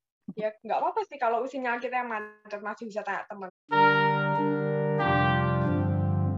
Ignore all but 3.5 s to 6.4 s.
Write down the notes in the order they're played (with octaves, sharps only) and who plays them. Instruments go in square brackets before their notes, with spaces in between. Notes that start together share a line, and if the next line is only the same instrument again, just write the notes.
[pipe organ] D3 G3 D4 [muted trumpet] A#4
[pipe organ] D3 G3 D4 A#4
[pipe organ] F2 C3 G3 D4 F4 [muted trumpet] G4
[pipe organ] G2 D3 F3 C4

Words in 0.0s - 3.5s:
ya nggak apa-apa sih kalau sinyal kita yang macet masih bisa tanya teman.